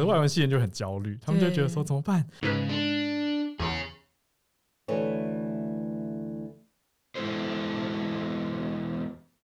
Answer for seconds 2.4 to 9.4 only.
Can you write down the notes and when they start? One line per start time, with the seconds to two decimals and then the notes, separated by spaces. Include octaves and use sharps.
2.43 G#2 C#3 B4
2.69 D4
3.60 E2 G#4 C#5
4.88 D2 E3 A3 B4 C#5
7.15 E2 G#3 E4 A4 C5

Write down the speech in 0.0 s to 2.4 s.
可是外文系人就很焦虑，他们就觉得说怎么办？